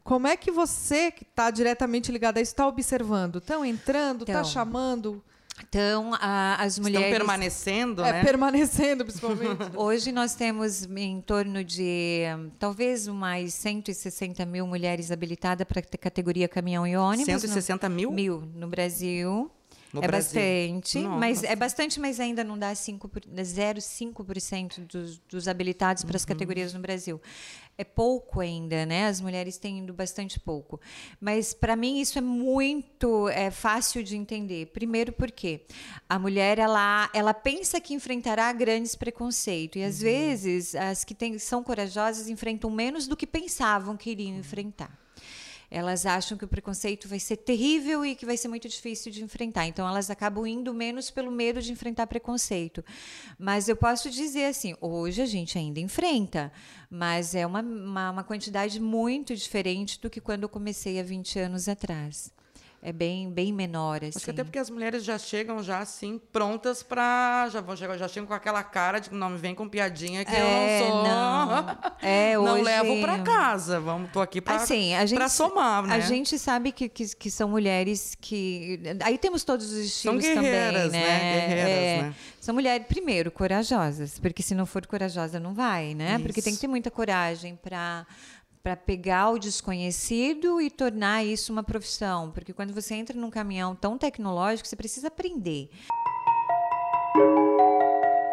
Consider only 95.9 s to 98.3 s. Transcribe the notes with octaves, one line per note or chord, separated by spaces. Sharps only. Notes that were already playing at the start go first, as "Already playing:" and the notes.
Already playing: A#5
B5
A#5
F5
B5
B5
D#4 G#4 C#5 B5
G#5
F#5
F5
F5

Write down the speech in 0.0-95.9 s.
Como é que você, que está diretamente ligado a isso, está observando? Estão entrando, está então, chamando? Então, a, as mulheres. Estão permanecendo, é, né? Permanecendo, principalmente. Hoje nós temos em torno de talvez mais 160 mil mulheres habilitadas para a categoria caminhão e ônibus. 160 no, mil? Mil no Brasil. No é Brasil. bastante, Nossa. mas é bastante, mas ainda não dá 0,5% dos, dos habilitados para as uhum. categorias no Brasil. É pouco ainda, né? As mulheres têm indo bastante pouco. Mas para mim isso é muito é, fácil de entender. Primeiro porque a mulher ela, ela pensa que enfrentará grandes preconceitos e às uhum. vezes as que tem, são corajosas enfrentam menos do que pensavam que iriam enfrentar elas acham que o preconceito vai ser terrível e que vai ser muito difícil de enfrentar. Então, elas acabam indo menos pelo medo de enfrentar preconceito. Mas eu posso dizer assim: hoje a gente ainda enfrenta, mas é uma, uma, uma quantidade muito diferente do que quando eu comecei há 20 anos atrás é bem, bem menor. Assim. Acho que até porque as mulheres já chegam já assim, prontas para já vão chegar, já chegam com aquela cara de que não me vem com piadinha que é, eu não é, sou. Não, é, não hoje... levo para casa. Vamos, tô aqui para assim, somar, né? A gente sabe que, que, que, são mulheres que. Aí temos todos os estilos são guerreiras, também, né? né? Guerreiras, é, né? São mulheres, primeiro, corajosas, porque se não for corajosa, não vai, né? Isso. Porque tem que ter muita coragem para para pegar o desconhecido e tornar isso uma profissão, porque quando você entra num caminhão tão tecnológico, você precisa aprender